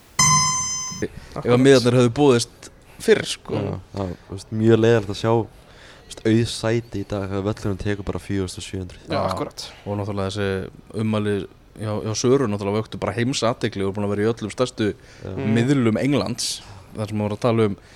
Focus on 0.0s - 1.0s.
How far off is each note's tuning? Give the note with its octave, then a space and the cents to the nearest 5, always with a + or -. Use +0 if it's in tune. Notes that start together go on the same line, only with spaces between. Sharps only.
C6 -35